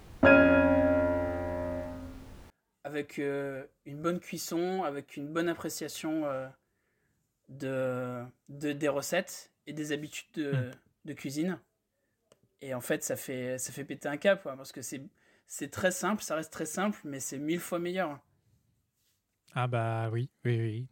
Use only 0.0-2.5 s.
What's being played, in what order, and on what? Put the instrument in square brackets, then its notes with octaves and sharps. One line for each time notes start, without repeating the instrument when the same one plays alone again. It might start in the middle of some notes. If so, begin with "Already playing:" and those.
[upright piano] F2 C#4 F6 G#6 D#7